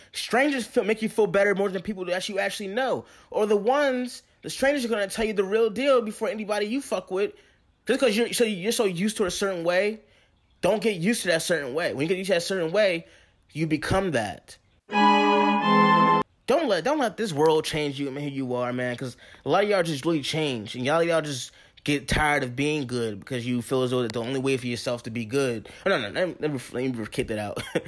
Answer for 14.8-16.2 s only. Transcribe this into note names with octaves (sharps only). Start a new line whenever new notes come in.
G#3 D4 G#5 B5
E3 G#3 C4 A5 C6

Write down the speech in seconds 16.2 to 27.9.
Don't let don't let this world change you, and Who you are, man. Because a lot of y'all just really change, and y'all y'all just get tired of being good because you feel as though that the only way for yourself to be good. Oh, no, no, let me, let me kick that out.